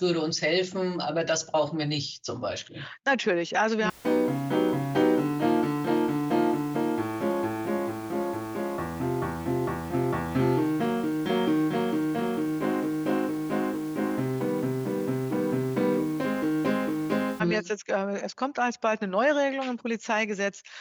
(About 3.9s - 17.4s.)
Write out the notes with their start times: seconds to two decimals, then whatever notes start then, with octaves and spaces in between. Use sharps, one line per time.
4.05 F#3 B3 D#4 G4
4.28 C#3
4.50 F#3 B3 D#4 G4
4.73 C#3
4.95 F#3 B3 D#4 G4
5.18 D3
5.40 F3 A#3 D#4
5.63 D3
5.84 F3 A#3 D#4
6.08 D3
6.30 F3 A#3 D#4
6.53 D3
6.74 F3 A#3 D#4
6.97 A2
7.20 F3 G#3 C#4
7.43 A2
7.65 F3 G#3 C#4
7.87 A2
8.10 F3 G#3 C#4
8.33 A2
8.55 F3 G#3 C#4
8.78 E2
9.00 C3 F3
9.22 E2
9.46 C3 F3
9.67 E2
9.90 C3 F3
10.13 E2
10.35 C3 F3
10.57 D#3
10.79 F#3 A#3
11.03 D#3
11.26 F#3 A#3
11.47 D#3
11.70 F#3 A#3
11.92 D#3
12.15 F#3 A#3
12.37 D#3
12.60 G#3 C4 D#4 F#4
12.82 D#3
13.05 G#3 C4 D#4 F#4
13.28 D#3
13.50 G#3 C4 D#4 F#4
13.73 D#3
13.96 G#3 C4 D#4 F#4
14.18 C3
14.40 D#3 G3 B3
14.62 C3
14.85 D#3 G3 B3
15.07 C3
15.30 D#3 G3 B3
15.52 C3
15.76 D#3 G3 B3
15.97 D#3
16.20 G#3 C4
16.42 D#3
16.65 G#3 C4
16.87 D#3
17.10 G#3 C4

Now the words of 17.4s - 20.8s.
haben jetzt, jetzt äh, es kommt alsbald eine neue Regelung im Polizeigesetz.